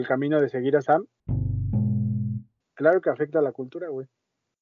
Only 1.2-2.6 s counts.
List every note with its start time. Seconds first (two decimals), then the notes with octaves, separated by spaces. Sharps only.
1.28 G1 B2 D3
1.73 G#2 B2 G#3